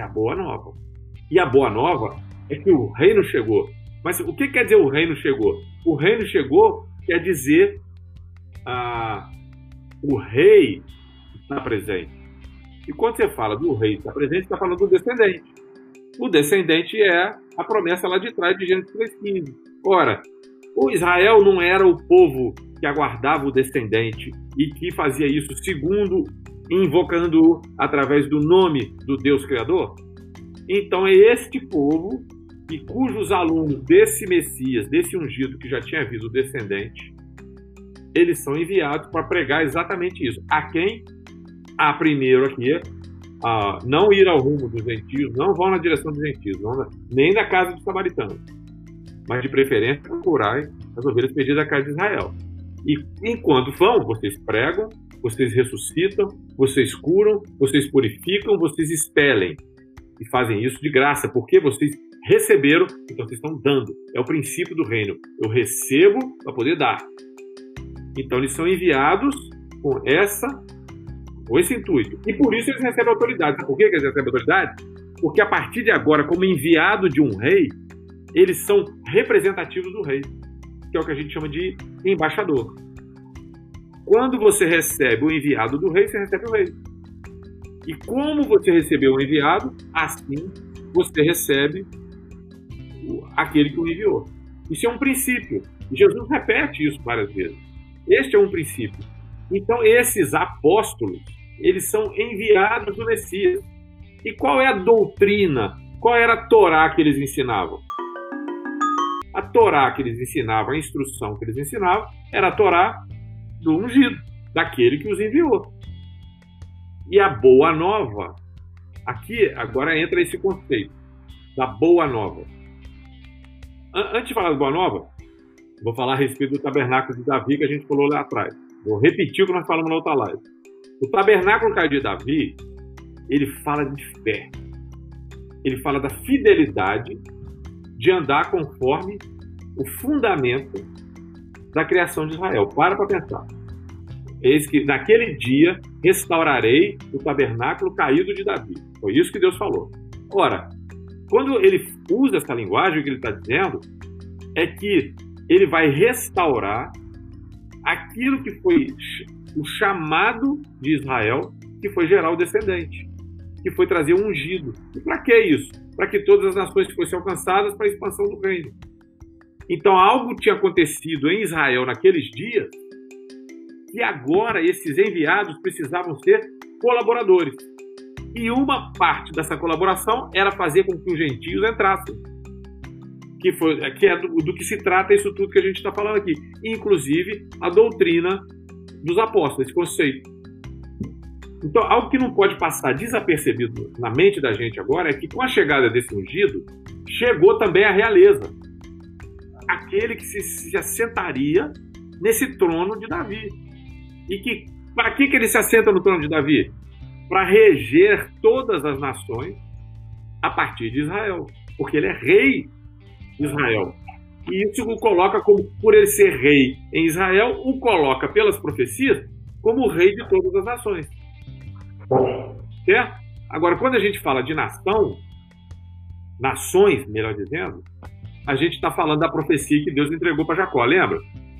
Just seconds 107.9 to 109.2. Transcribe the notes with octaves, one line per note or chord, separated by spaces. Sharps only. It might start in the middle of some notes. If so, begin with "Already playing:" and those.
Already playing: D6
F4
C#5
D4
F4
D4
D4 D#6
F4 C#6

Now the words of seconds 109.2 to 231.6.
A Torá que eles ensinavam, a instrução que eles ensinavam, era a Torá do ungido, daquele que os enviou. E a boa nova, aqui agora entra esse conceito da boa nova. Antes de falar da boa nova, vou falar a respeito do tabernáculo de Davi que a gente falou lá atrás. Vou repetir o que nós falamos na outra live. O tabernáculo de Davi, ele fala de fé. Ele fala da fidelidade de andar conforme o fundamento da criação de Israel. Para para pensar. Eis que naquele dia restaurarei o tabernáculo caído de Davi. Foi isso que Deus falou. Ora, quando ele usa essa linguagem, o que ele está dizendo é que ele vai restaurar aquilo que foi o chamado de Israel, que foi gerar o descendente, que foi trazer o ungido. E para que isso? Para que todas as nações fossem alcançadas para a expansão do reino. Então algo tinha acontecido em Israel naqueles dias e agora esses enviados precisavam ser colaboradores. E uma parte dessa colaboração era fazer com que os gentios entrassem. Que, foi, que é do, do que se trata isso tudo que a gente está falando aqui. Inclusive a doutrina dos apóstolos, esse conceito. Então, algo que não pode passar desapercebido na mente da gente agora é que com a chegada desse ungido, chegou também a realeza. Aquele que se, se assentaria nesse trono de Davi. E que, para que, que ele se assenta no trono de Davi? Para reger todas as nações a partir de Israel. Porque ele é rei de Israel. E isso o coloca como, por ele ser rei em Israel, o coloca pelas profecias como rei de todas as nações. Certo? Agora, quando a gente fala de nação, nações, melhor dizendo, a gente está falando da profecia que Deus entregou para Jacó, lembra?